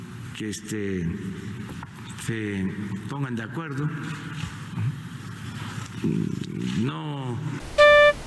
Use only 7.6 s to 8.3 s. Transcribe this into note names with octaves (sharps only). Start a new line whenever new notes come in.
D5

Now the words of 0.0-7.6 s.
que este, se pongan de acuerdo. No,